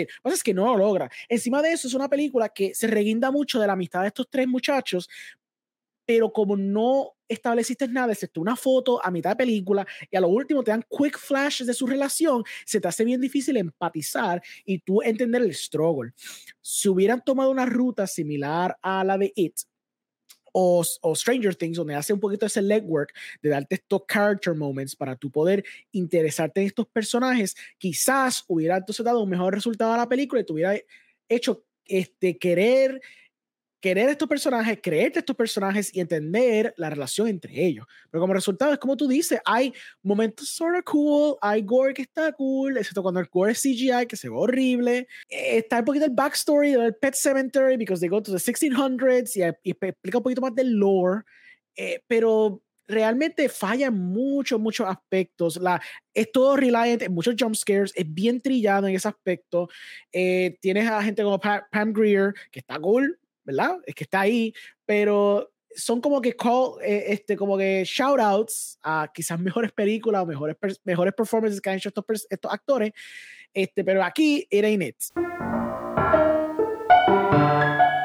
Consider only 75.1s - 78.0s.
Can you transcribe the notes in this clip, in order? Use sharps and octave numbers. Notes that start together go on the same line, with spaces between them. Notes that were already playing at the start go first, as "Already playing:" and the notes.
F4
F#1
A#1
D#2
D#4
A4
F#5
G3
D3
G#6
F#5